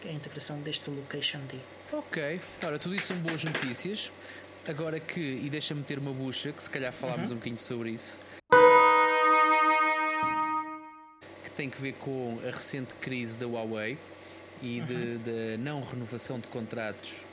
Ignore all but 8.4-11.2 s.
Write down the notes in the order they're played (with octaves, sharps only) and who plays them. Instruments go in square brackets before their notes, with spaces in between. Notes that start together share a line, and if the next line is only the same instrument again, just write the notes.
[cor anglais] D#4 [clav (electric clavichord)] B4